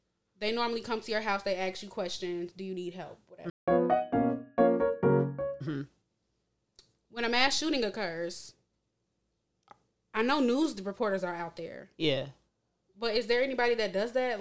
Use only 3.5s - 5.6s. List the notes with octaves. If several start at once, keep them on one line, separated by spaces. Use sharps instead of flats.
F3 B3 C#5 F5
D#5 F#5
B2 A#3 C#4 C#5 F5
F3 A#3 C#4 C#5 F5
A#4 C#5
C#3 F#3 A#3 C#4 A#4
C#5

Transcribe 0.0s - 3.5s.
they normally come to your house. They ask you questions. Do you need help? Whatever.